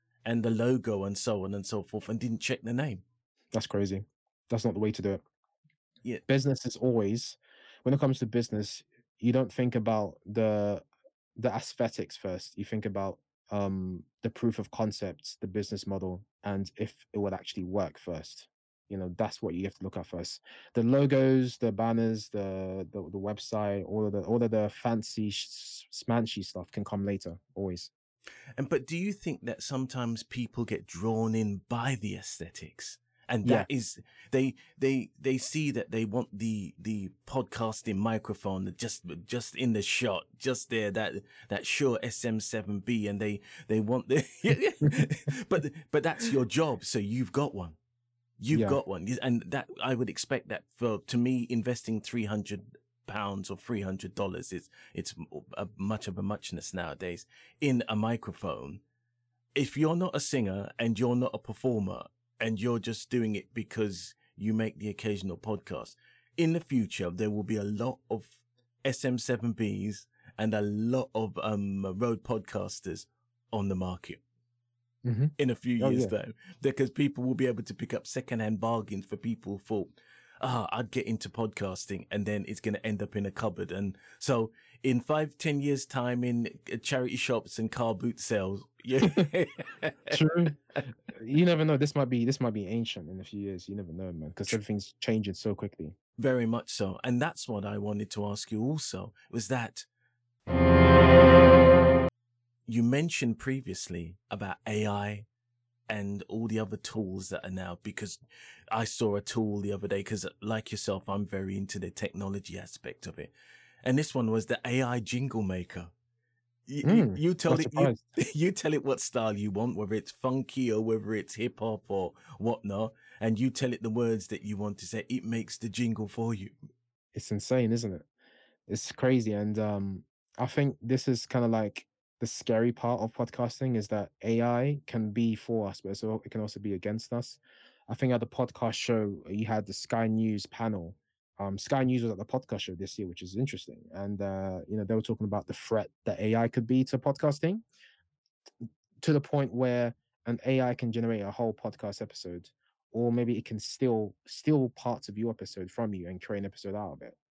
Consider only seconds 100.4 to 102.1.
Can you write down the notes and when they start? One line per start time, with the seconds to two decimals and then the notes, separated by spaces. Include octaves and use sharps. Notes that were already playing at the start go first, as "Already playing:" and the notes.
100.51 E2 C3 F3 C4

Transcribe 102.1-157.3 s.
you mentioned previously about AI and all the other tools that are now because I saw a tool the other day because like yourself, I'm very into the technology aspect of it. And this one was the AI jingle maker. You, mm, you, hmm, you tell it, you, you, tell it what style you want, whether it's funky or whether it's hip hop or whatnot. And you tell it the words that you want to say. It makes the jingle for you. It's insane, isn't it? It's crazy. And, um, I think this is kind of like the scary part of podcasting is that AI can be for us, but it can also be against us. I think at the podcast show, you had the Sky News panel. Um, Sky News was at the podcast show this year, which is interesting. And, uh, you know, they were talking about the threat that AI could be to podcasting to the point where an AI can generate a whole podcast episode, or maybe it can steal steal parts of your episode from you and create an episode out of it.